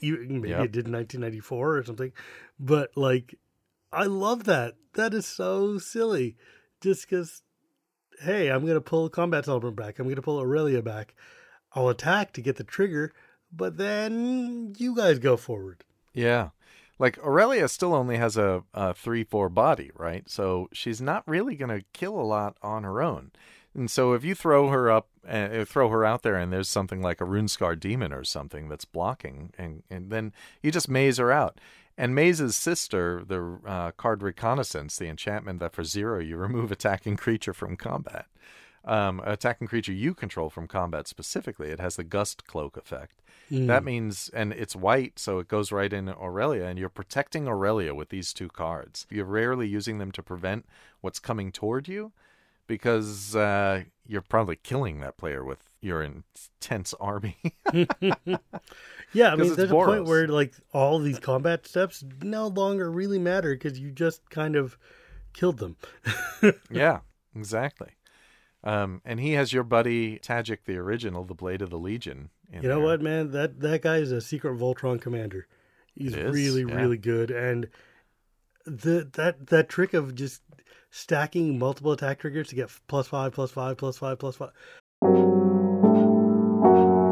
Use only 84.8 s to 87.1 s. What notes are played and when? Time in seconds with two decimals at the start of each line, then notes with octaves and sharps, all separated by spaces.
85.02 G2 F#3 C4 F#4 A#4
85.83 A2 G3 D4 A4
86.62 F#2 F#3 A#3 F#4